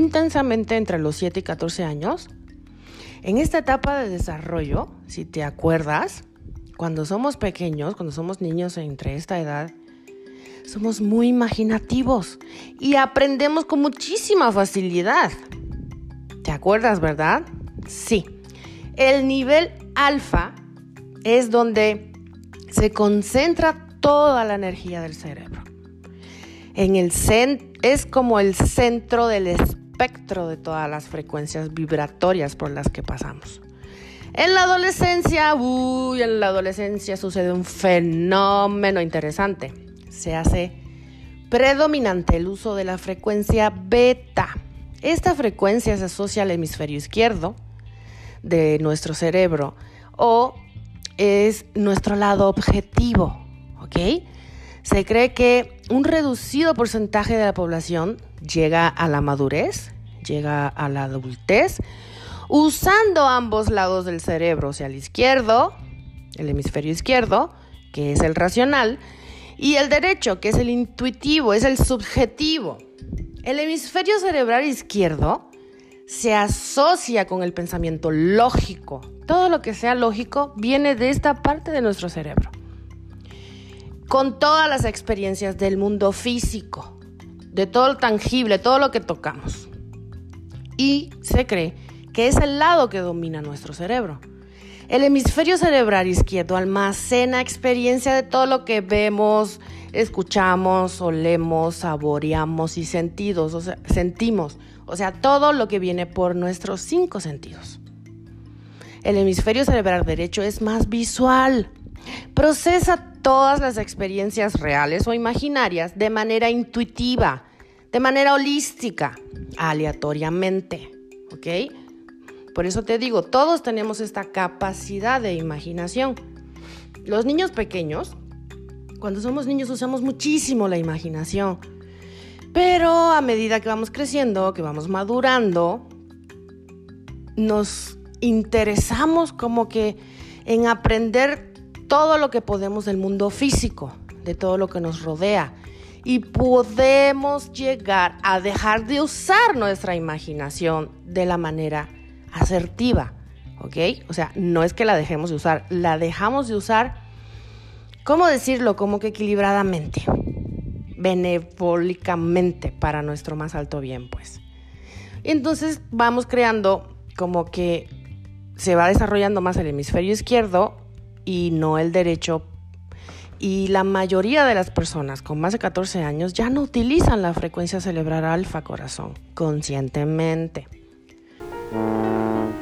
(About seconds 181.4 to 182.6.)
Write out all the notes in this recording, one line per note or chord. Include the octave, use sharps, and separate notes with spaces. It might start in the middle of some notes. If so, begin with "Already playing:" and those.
Already playing: F4 G#4 A4
A#4
A2 A#4
G#4
G4
F#4
F4
D#4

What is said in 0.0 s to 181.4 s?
intensamente entre los 7 y 14 años. En esta etapa de desarrollo, si te acuerdas, cuando somos pequeños, cuando somos niños entre esta edad, somos muy imaginativos y aprendemos con muchísima facilidad. ¿Te acuerdas, verdad? Sí. El nivel alfa es donde se concentra toda la energía del cerebro. En el es como el centro del espectro de todas las frecuencias vibratorias por las que pasamos. En la adolescencia, uy, en la adolescencia sucede un fenómeno interesante. Se hace predominante el uso de la frecuencia beta. Esta frecuencia se asocia al hemisferio izquierdo de nuestro cerebro o es nuestro lado objetivo, Se cree que un reducido porcentaje de la población llega a la madurez, llega a la adultez, usando ambos lados del cerebro, o sea, el izquierdo, el hemisferio izquierdo, que es el racional, y el derecho, que es el intuitivo, es el subjetivo. El hemisferio cerebral izquierdo se asocia con el pensamiento lógico. Todo lo que sea lógico viene de esta parte de nuestro cerebro con todas las experiencias del mundo físico, de todo lo tangible, todo lo que tocamos. Y se cree que es el lado que domina nuestro cerebro. El hemisferio cerebral izquierdo almacena experiencia de todo lo que vemos, escuchamos, olemos, saboreamos y sentidos, o sea, sentimos, o sea, todo lo que viene por nuestros cinco sentidos. El hemisferio cerebral derecho es más visual, procesa todas las experiencias reales o imaginarias de manera intuitiva, de manera holística, aleatoriamente. ¿Ok? Por eso te digo, todos tenemos esta capacidad de imaginación. Los niños pequeños, cuando somos niños usamos muchísimo la imaginación. Pero a medida que vamos creciendo, que vamos madurando, nos interesamos como que en aprender todo lo que podemos del mundo físico, de todo lo que nos rodea. Y podemos llegar a dejar de usar nuestra imaginación de la manera asertiva, ¿ok? O sea, no es que la dejemos de usar, la dejamos de usar, ¿cómo decirlo? Como que equilibradamente, benévolicamente para nuestro más alto bien, pues. Entonces vamos creando como que se va desarrollando más el hemisferio izquierdo y no el derecho. y la mayoría de las personas con más de 14 años ya no utilizan la frecuencia cerebral alfa corazón conscientemente.